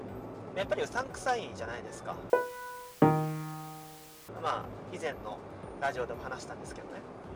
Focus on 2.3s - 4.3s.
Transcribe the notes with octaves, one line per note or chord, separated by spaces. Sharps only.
B4
D#3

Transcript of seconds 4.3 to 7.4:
まあ以前のラジオでも話したんですけどね。